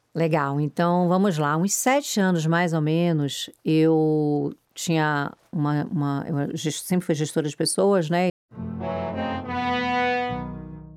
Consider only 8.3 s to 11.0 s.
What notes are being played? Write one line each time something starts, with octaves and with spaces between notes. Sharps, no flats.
F1 F#2 A3
E3 F#3
C#3 C4 D#4
B3
B1 D#3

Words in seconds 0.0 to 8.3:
Legal, então vamos lá. Uns sete anos mais ou menos, eu tinha uma. uma eu sempre fui gestora de pessoas, né?